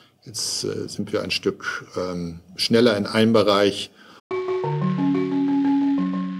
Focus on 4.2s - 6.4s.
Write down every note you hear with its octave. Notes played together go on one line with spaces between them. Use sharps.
F#4
F#4
D3
F#3
C#4
F#4
C#4
C#4
C#4
C#4
F#3
F#3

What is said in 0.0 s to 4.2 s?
Jetzt sind wir ein Stück ähm, schneller in einem Bereich